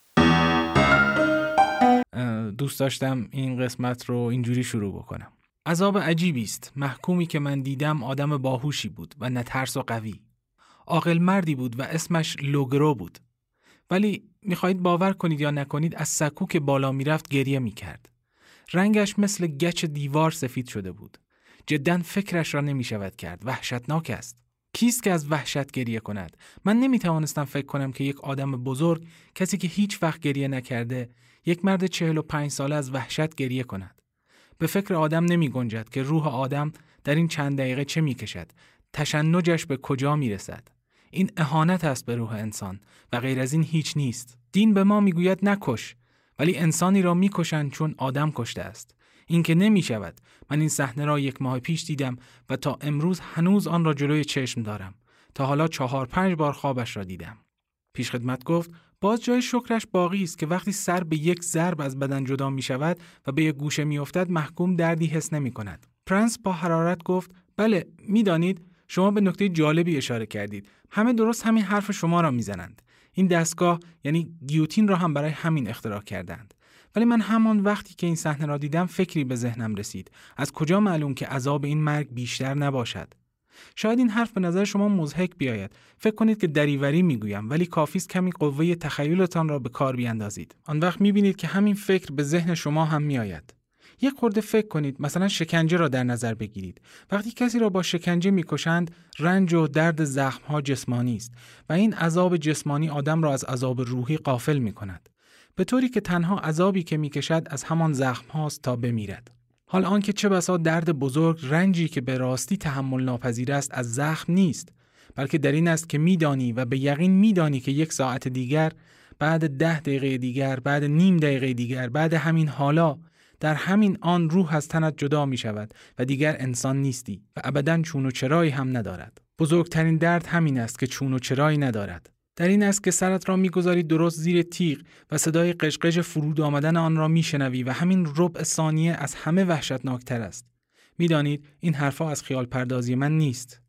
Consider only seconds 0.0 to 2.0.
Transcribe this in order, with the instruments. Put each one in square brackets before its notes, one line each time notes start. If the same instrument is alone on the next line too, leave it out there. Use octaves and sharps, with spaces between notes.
[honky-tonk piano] E2
C#2
F6
D#4
G5
B3